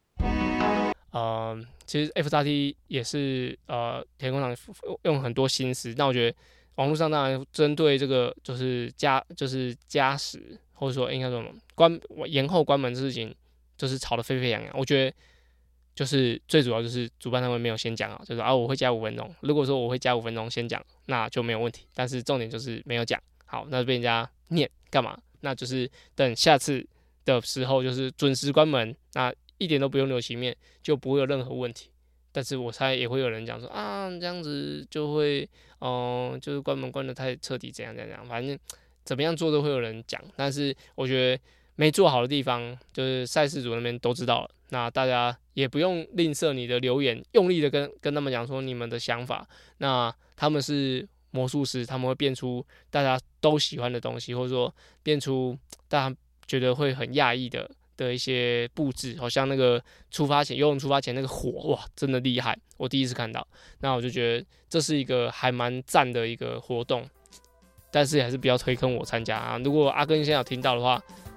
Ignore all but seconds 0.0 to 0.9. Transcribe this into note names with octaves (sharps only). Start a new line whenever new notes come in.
G#3 B3 D#4 F#4
F#3
G#3